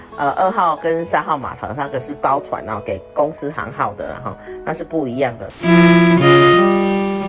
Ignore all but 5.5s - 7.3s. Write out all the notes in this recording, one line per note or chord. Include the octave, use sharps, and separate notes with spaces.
F3 E4
C#3 F4 D#5
G3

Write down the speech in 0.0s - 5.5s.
呃，二号跟三号码头那个是包船哦，给公司行号的，然后那是不一样的。